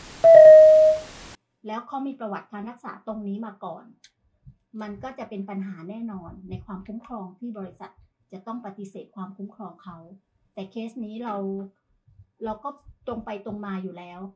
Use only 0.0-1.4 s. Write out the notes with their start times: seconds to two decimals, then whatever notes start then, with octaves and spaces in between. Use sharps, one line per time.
0.24 E5
0.35 D#5
0.45 D#5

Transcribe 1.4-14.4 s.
แล้วเขามีประวัติการรักษาตรงนี้มาก่อนมันก็จะเป็นปัญหาแน่นอนในความคุ้มครองที่บริษัทจะต้องปฏิเสธความคุ้มครองเขาแต่เคสนี้เราเราก็ตรงไปตรงมาอยู่แล้ว